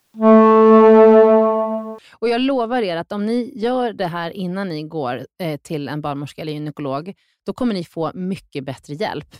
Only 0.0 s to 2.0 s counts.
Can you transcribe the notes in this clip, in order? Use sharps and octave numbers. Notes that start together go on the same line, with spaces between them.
A3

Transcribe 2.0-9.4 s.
Och Jag lovar er att om ni gör det här innan ni går eh, till en barnmorska eller gynekolog, då kommer ni få mycket bättre hjälp.